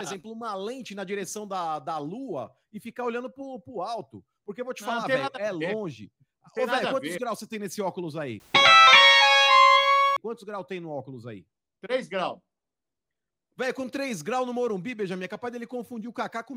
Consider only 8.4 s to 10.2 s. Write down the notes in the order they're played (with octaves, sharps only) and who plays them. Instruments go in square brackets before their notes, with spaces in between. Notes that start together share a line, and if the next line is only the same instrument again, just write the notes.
[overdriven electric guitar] C#5
[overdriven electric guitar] E5 [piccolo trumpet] G5
[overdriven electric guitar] C5
[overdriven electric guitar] C#5 [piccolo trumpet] A#5
[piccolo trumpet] G#5
C6
C#6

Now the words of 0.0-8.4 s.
exemplo, uma lente na direção da, da Lua e ficar olhando pro, pro alto. Porque eu vou te Não, falar, não velho, é longe. Ô, nada a quantos graus você tem nesse óculos aí?